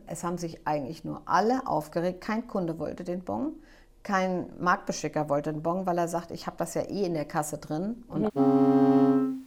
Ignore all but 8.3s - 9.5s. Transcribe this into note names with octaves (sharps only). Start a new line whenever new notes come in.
C#3 C4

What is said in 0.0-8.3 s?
Es haben sich eigentlich nur alle aufgeregt. Kein Kunde wollte den Bon. Kein Marktbeschicker wollte den Bon, weil er sagt, ich habe das ja eh in der Kasse drin und mhm.